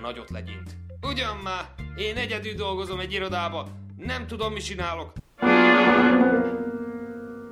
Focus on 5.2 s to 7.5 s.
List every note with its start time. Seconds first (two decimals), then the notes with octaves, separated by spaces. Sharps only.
5.42 F#3 A#3 B3 D4 F4 G#4
5.87 B3
5.98 B3
6.10 C4
6.21 B3
6.32 A#3